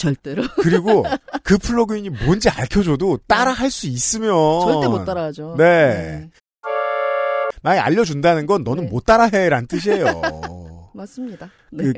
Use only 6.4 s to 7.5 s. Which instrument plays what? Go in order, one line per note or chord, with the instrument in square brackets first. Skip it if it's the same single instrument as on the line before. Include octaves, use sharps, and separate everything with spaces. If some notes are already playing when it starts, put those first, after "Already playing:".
[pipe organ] A4 C#5 D5 F5